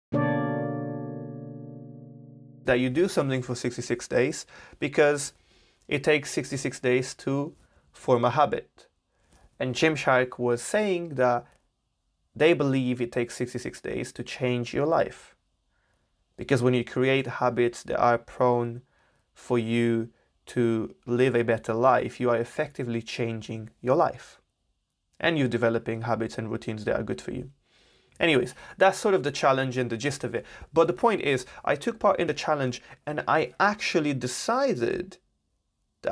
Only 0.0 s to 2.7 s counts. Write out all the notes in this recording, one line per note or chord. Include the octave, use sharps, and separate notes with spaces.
B2 D3 A#3 D4 C#5 D5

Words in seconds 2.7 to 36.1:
that you do something for 66 days because it takes 66 days to form a habit. And Gymshark was saying that they believe it takes 66 days to change your life. Because when you create habits that are prone for you to live a better life, you are effectively changing your life. And you're developing habits and routines that are good for you. Anyways, that's sort of the challenge and the gist of it. But the point is, I took part in the challenge and I actually decided that